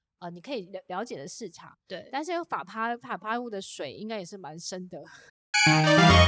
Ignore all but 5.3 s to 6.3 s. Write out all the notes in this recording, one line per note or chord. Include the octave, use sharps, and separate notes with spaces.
G#5 F#6 C#7 D7
D#3
D#4 D5
E3 G3 F5
F2 D#5 C#6